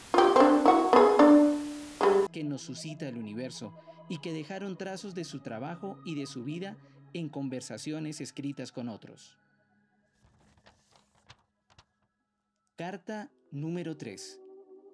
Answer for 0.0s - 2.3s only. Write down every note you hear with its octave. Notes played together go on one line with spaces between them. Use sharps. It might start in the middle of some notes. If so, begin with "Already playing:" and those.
F4 G4
C4 D4
E4 F#4
B3 G#4
D4 D5
G3 G#3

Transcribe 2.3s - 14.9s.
que nos suscita el universo y que dejaron trazos de su trabajo y de su vida en conversaciones escritas con otros. Carta número 3